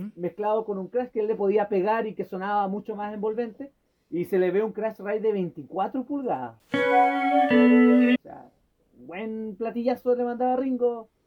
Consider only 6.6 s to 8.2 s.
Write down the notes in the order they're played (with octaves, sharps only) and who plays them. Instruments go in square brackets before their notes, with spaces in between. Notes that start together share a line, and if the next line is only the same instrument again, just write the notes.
[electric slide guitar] C#4 [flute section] B4
[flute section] F#5
F#5
D5
[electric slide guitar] B3 [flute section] A4
[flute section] A4
D5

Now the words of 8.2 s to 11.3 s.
O sea, buen platillazo le mandaba Ringo